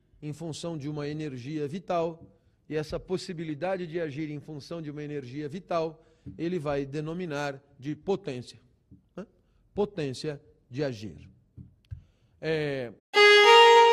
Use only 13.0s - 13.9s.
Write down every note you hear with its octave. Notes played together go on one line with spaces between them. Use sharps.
G#4
A#4